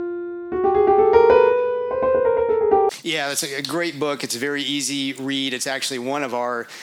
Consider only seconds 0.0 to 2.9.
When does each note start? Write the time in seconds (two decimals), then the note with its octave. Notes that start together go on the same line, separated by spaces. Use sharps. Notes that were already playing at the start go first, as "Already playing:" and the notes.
Already playing: F4
0.52 F#4
0.64 G4
0.75 G#4
0.87 G4
0.98 A4
1.13 A#4
1.30 B4
1.91 C5
2.02 C5
2.15 B4
2.25 A#4
2.37 A#4
2.49 A4
2.61 G#4
2.71 G4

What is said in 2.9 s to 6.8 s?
Yeah, it's a great book. It's a very easy read. It's actually one of our